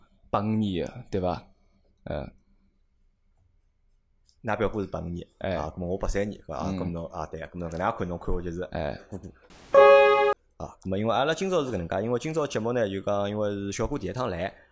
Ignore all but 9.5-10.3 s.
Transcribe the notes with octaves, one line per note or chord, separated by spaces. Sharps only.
G#4 C#5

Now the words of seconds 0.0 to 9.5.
八五年个对伐？嗯，㑚表哥是八五年，哎，啊，咁我八三年，啊，咁侬啊对，咁侬搿能介看侬看我就是哎哥哥